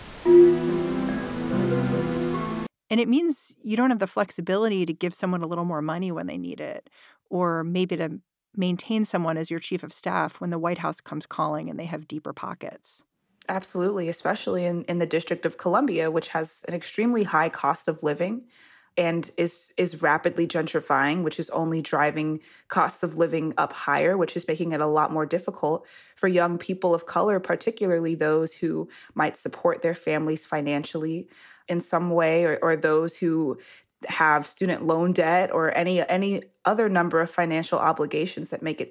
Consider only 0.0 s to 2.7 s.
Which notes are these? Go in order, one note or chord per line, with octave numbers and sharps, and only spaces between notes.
E3 B3 E4 F4
E3 G3 C4
A2 E3 B3 D5
E2 C3 G3 B3 F4 C5
B4
E3 B3 F4 B4
E3 A3 G4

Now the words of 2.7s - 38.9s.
And it means you don't have the flexibility to give someone a little more money when they need it, or maybe to maintain someone as your chief of staff when the White House comes calling and they have deeper pockets. Absolutely, especially in, in the District of Columbia, which has an extremely high cost of living and is is rapidly gentrifying, which is only driving costs of living up higher, which is making it a lot more difficult for young people of color, particularly those who might support their families financially in some way or, or those who have student loan debt or any any other number of financial obligations that make it